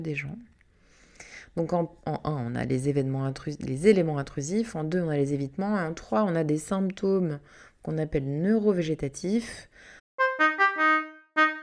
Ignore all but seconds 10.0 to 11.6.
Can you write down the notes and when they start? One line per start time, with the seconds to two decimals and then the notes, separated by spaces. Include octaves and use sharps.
10.19 C5
10.40 D#4
10.59 G4
10.78 D#4
11.37 D#4